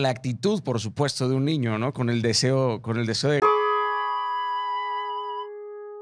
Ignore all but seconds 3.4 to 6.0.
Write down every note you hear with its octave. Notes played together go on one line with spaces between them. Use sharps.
G#4 B5 C#6 D6